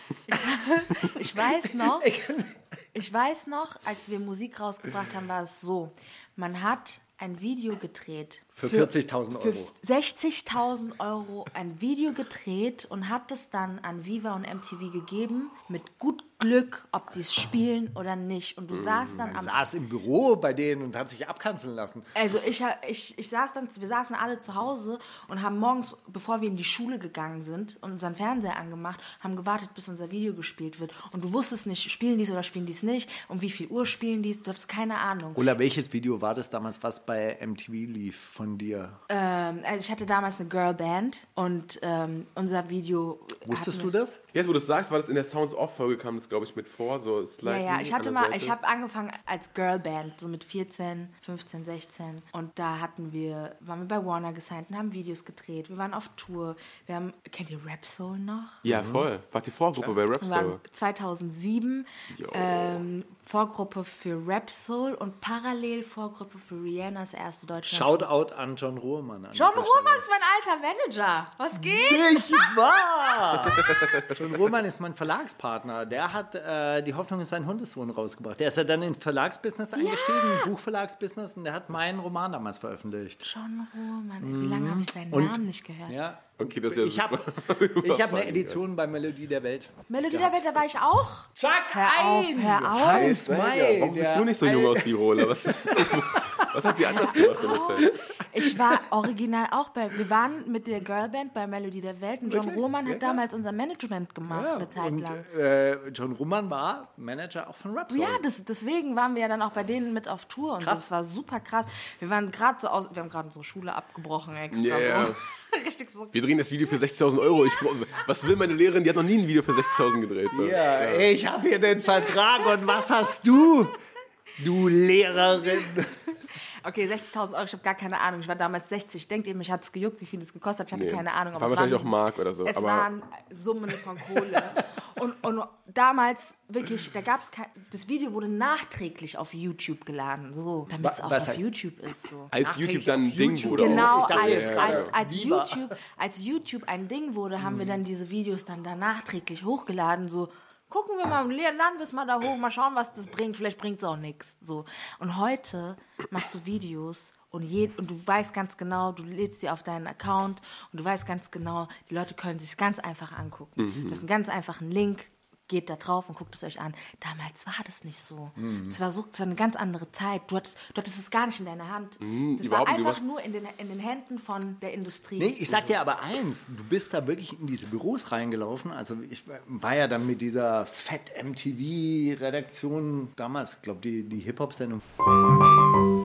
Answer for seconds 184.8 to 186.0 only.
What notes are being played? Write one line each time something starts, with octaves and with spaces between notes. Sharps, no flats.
C6
G2 D6
C6
D3
D6
G3
C6
G2 B5